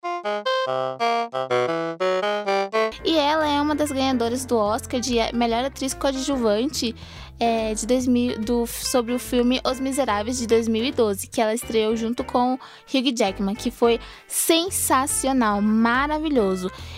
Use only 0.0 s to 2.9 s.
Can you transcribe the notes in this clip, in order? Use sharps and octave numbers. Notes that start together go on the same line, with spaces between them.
F4
G#3
C5
C3
A#3
C3
B2
E3
F#3
G#3
G3
A3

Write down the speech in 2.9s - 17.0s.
E ela é uma das ganhadoras do Oscar de melhor atriz coadjuvante é, de 2000, do, sobre o filme Os Miseráveis de 2012, que ela estreou junto com Hugh Jackman, que foi sensacional, maravilhoso.